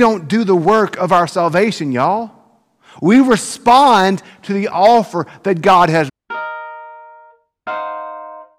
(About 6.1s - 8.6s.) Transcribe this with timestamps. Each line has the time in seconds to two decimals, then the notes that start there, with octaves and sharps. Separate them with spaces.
6.30 A#4 D#5
7.67 D#4 C5 F5 F#5